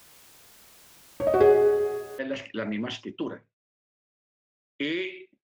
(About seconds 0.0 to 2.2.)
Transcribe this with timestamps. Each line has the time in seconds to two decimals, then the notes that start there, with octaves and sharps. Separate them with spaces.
1.20 C#5
1.27 D#5
1.34 F#4
1.41 G#4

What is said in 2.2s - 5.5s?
es la, misma escritura. Y